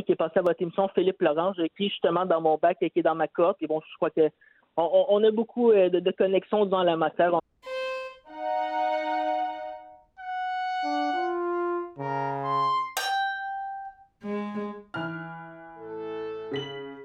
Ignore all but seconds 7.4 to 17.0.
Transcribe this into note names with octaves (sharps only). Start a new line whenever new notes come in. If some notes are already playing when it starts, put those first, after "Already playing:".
C5
D#4 F#5
F#5
D4
F4
C#3 A#4
C6
G5
G#3
E3 F6
A2 A3 A4
C#3 B6 F#7